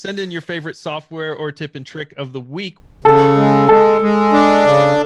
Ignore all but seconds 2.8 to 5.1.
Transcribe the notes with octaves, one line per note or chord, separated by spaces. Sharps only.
C#3 A4
G#3
G#3 A4
G#3
D4
C#3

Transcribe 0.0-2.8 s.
Send in your favorite software or tip and trick of the week.